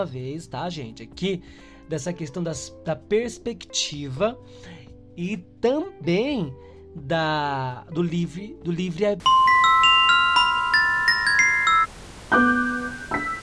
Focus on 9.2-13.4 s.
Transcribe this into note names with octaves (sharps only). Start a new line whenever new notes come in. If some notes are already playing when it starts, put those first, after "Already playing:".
C6
B6
E6
F7
F6
B5
A6
A#6
G#6
C7
E6
B3 D6 F#6 G6
E6 B6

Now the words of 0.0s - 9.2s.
vez, tá, gente? Aqui dessa questão das, da perspectiva e também da, do livre do livre